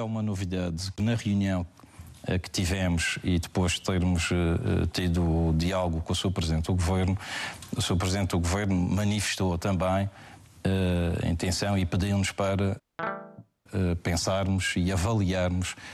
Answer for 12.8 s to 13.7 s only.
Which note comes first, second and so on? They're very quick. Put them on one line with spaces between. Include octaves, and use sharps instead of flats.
E3 A3 G3